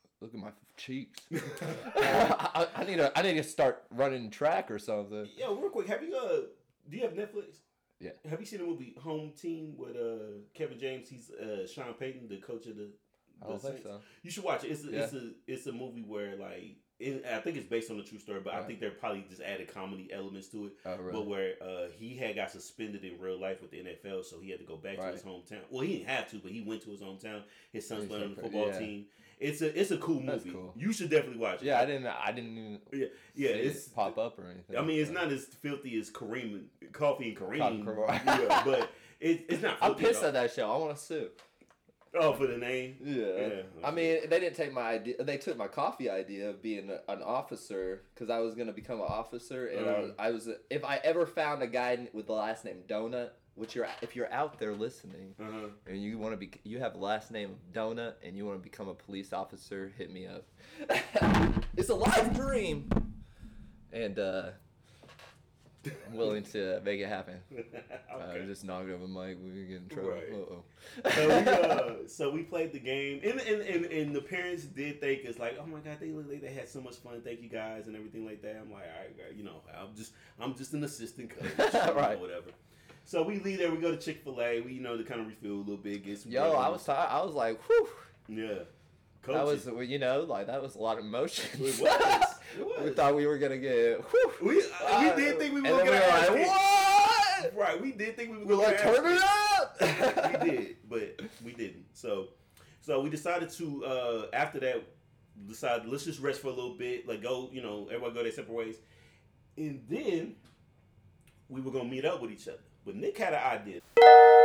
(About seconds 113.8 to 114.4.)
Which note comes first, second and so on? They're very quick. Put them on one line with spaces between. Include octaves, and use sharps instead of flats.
A#4 F#5 D#5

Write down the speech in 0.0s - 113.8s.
look at my cheeks. I, I need to, I need to start running track or something. Yeah, real quick, have you uh do you have Netflix? Yeah. Have you seen the movie Home Team with uh Kevin James? He's uh Sean Payton, the coach of the. I don't the think so. You should watch it. It's a, it's a it's a movie where like it, I think it's based on a true story, but I think they're probably just added comedy elements to it. Oh, really? But where uh, he had got suspended in real life with the NFL, so he had to go back to his hometown. Well, he didn't have to, but he went to his hometown. His son's playing on the football yeah. team. It's a it's a cool movie. cool. You should definitely watch it. Yeah, I didn't, I didn't even Yeah, yeah. It's it pop up or anything. I mean, it's not as filthy as Kareem, Coffee and Kareem. Coffee yeah, but it, it's not. I'm pissed all. at that show. I want to sue. Oh, for the name. Yeah. I mean, they didn't take my idea. They took my coffee idea of being a, an officer because I was gonna become an officer, and I, was, Mm. I was. If I ever found a guy with the last name Donut, which you're, if you're out there listening, Uh-huh. and you want to be, you have the last name Donut, and you want to become a police officer, hit me up. it's a live dream, and uh, I'm willing to make it happen. Uh, okay. just knocked over mic. We get in trouble. Right. Uh-oh. so, we, uh, so we played the game, and, and and and the parents did think it's like, oh my god, they look like they had so much fun. Thank you guys and everything like that. I'm like, all right, guys, you know, I'm just I'm just an assistant coach, know, Right. whatever. So we leave there. We go to Chick Fil A. We you know to kind of refuel a little bit, get some. Yo, I was tired. I was like, whew. yeah. That was, you know, like that was a lot of emotion. It was. We thought we were gonna get. Whew. We, uh, we did think we were gonna get we like, what? Right, we did think we were We're like, turn it up. we did, but we didn't. So, so we decided to uh after that decided let's just rest for a little bit, like go, you know, everybody go their separate ways, and then we were gonna meet up with each other. But Nick had an idea.